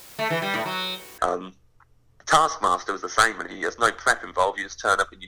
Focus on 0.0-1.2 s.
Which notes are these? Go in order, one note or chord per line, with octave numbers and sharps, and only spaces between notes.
A3
E3
G3
A2
F#3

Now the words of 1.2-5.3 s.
Um, Taskmaster was the same, and there's no prep involved, you just turn up and you